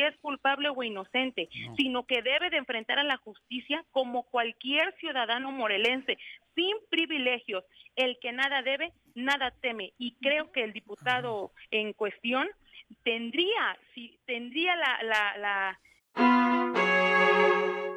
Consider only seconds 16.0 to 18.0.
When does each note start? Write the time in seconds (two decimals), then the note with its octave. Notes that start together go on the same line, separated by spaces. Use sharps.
16.15 B3 F4
16.74 F#3 G#4 C#5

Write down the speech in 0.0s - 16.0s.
es culpable o inocente, sino que debe de enfrentar a la justicia como cualquier ciudadano morelense, sin privilegios. El que nada debe, nada teme. Y creo que el diputado en cuestión tendría, si tendría la, la,